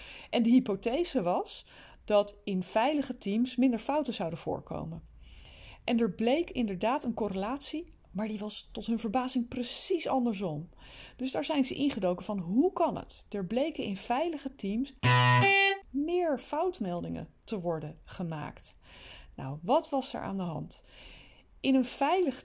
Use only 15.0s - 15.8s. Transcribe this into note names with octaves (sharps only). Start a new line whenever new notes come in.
B2
G4